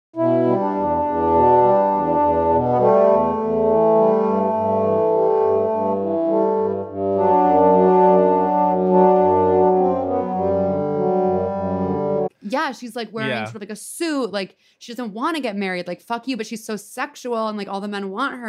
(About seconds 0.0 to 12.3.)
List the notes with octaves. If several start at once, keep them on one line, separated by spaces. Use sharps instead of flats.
B2 E4
G3
D4
E2
E2
B2
G3
E2
E2
B2
B3
G3 A3
E2
E2
E3
G3
G2
G2
E3
G3
G2
G2
E3
G3 A3
G2
G2
F#3 D4
F#2
F#3
F#2
F#3
F#2
F#3 D4
F#2
F#3
F#2 C4
F#3 B3
F#2 G3
D3
F#3
F#2
F#2
D3
F#3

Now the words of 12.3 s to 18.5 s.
Like yeah, she's like wearing Yeah. sort of like a suit. Like she doesn't want to get married. Like fuck you, but she's so sexual and like all the men want her.